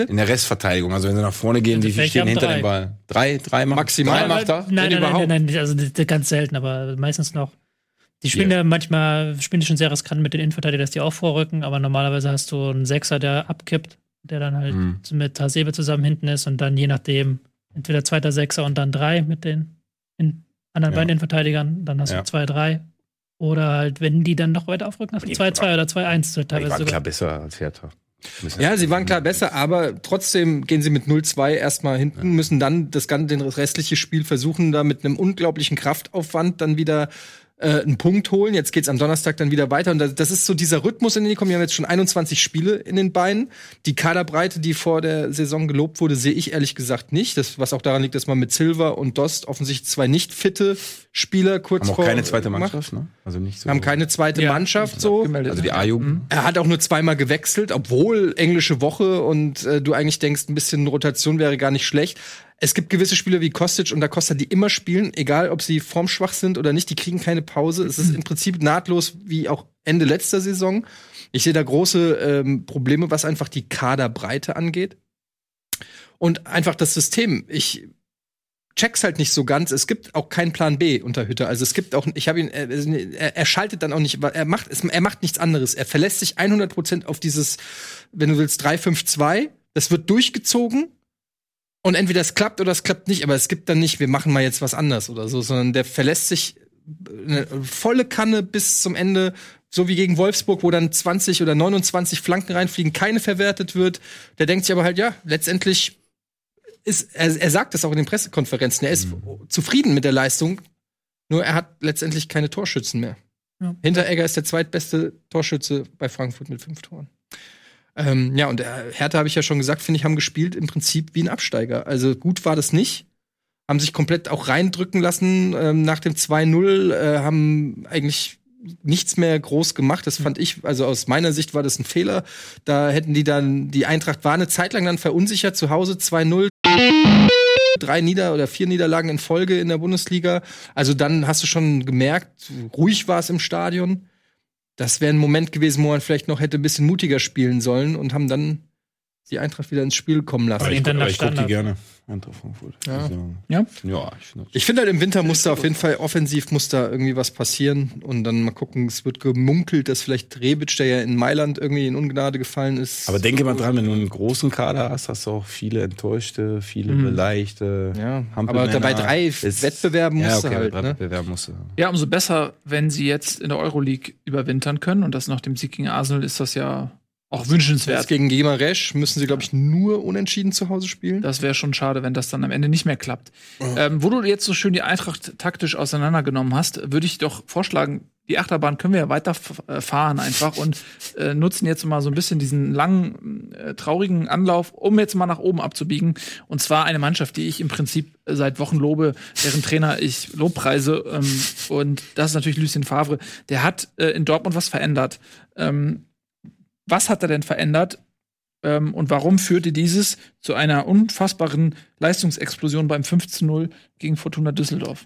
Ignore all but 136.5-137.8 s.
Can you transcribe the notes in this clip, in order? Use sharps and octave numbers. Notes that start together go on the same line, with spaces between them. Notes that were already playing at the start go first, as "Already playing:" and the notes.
F4 A5
B3
D#4
D#2 G#3
B4
C5